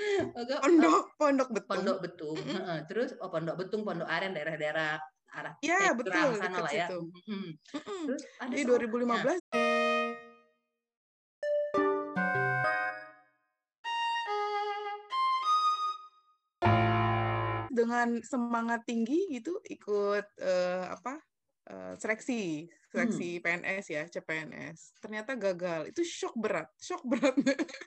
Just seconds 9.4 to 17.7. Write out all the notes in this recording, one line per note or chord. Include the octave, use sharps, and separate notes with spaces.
A#3 D#5
D5
D4 G4 D5
F#3 C5 F#5
C3
D#5 G#6
A#5
G#4
C6
D#6
A1 F4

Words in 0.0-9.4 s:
pondok pondok betung. Pondok betung. Terus oh pondok betung, pondok aren daerah-daerah arah ya betul sana lah ya. Hmm. Terus ada Jadi 2015 ya.